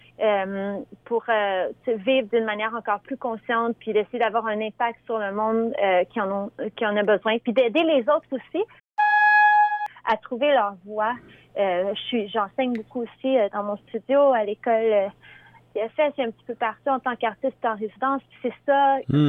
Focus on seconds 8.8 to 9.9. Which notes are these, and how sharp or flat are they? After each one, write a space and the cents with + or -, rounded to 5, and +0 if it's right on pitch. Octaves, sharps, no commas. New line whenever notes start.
G#5 +15